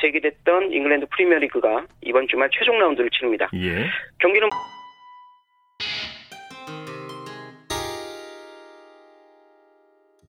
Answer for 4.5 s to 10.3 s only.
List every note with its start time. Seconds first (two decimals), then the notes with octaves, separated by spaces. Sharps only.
4.51 B5
5.81 D2 G#3
6.32 G5
6.50 C4
6.67 D#3
6.87 C3
7.09 C6
7.26 G#3
7.70 D#4 F4 G4 G#4 A#4 F5